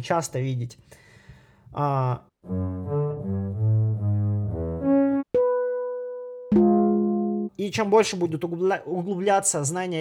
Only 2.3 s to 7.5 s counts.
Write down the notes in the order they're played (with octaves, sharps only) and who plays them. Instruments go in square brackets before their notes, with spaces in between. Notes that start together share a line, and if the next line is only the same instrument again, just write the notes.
[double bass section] F#2
D3
G2
A2
G#2
E2
C#4
[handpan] B4
G#3 F4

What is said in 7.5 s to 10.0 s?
и чем больше будет углубляться знания